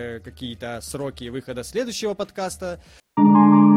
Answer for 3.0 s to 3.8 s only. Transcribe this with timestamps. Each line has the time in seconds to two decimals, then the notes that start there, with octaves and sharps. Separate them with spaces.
3.17 D3 G#3 D4 A#5 D6
3.35 G#5 C6
3.52 A#5 D6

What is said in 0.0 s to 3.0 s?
какие-то сроки выхода следующего подкаста,